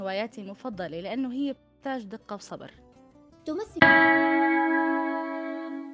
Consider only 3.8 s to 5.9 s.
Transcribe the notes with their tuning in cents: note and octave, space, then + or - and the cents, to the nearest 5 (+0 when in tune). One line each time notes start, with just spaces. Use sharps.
C#4 +0 E4 -20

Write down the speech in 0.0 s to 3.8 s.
هواياتي المفضلة لأنه هي بتحتاج دقة وصبر. تمثل